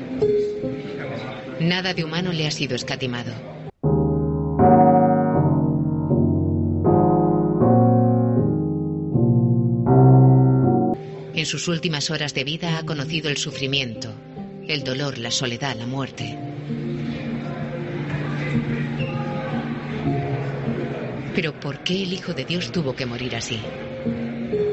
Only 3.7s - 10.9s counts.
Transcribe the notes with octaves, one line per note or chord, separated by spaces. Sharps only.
D#2 C#3 G#3
G#2 D#3 F#3 A#3 C#4
F#1 F#2 D#3
F#1 F#2 D#3 A#3 F4
G#1 G#2 F3 G#3
A#2 F#3 C4 F#4
F2 D#3 G#3
C2 A#2 F3
C2 C3 F#3
G#2 F#3 A#3 C#4 F4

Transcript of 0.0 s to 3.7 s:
Nada de humano le ha sido escatimado.